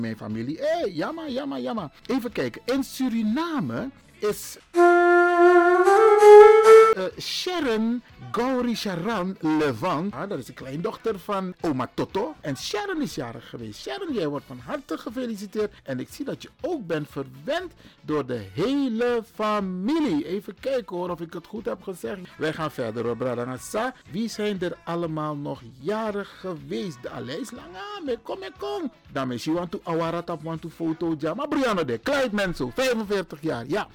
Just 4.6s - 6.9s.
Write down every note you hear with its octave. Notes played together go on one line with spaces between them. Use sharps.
F4
F#4
G4
A4
G#4
G#4
A4
A4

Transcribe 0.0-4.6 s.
mijn familie. Hé, hey, jammer, jammer, jammer. Even kijken. In Suriname is